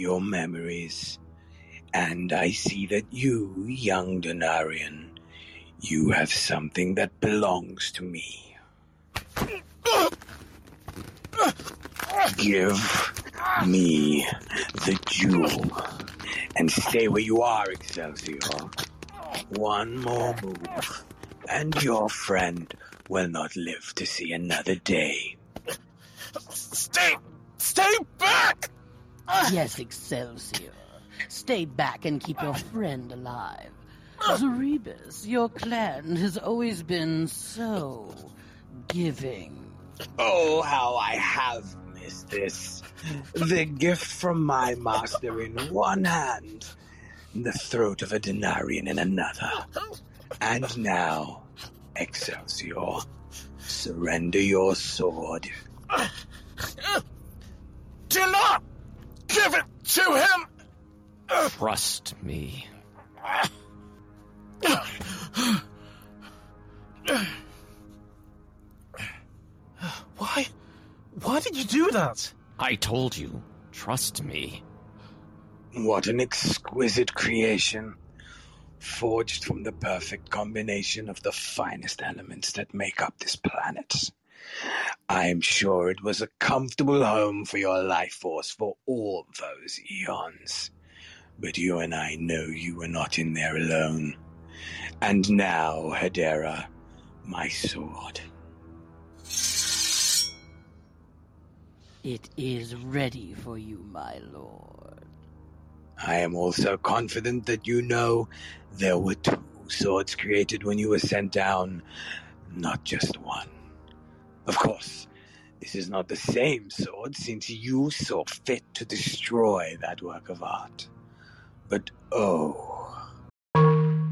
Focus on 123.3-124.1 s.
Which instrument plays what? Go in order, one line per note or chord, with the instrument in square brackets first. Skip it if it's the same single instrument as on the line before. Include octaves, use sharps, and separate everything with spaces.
[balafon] D#3 C#6